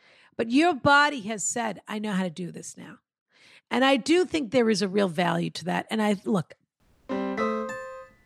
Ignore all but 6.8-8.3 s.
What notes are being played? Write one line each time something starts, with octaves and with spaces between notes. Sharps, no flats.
G3 C4
A3 C5 D#6 B6
A5